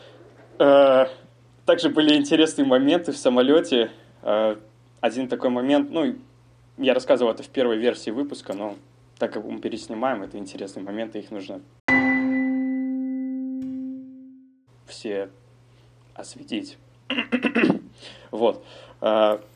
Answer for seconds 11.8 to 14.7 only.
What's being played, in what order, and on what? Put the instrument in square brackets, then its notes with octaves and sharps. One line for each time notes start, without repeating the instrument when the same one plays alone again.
[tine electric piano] C4 [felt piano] B6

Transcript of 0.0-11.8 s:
Э, также были интересные моменты в самолете. Э, один такой момент, ну, я рассказывал это в первой версии выпуска, но так как мы переснимаем, это интересные моменты, их нужно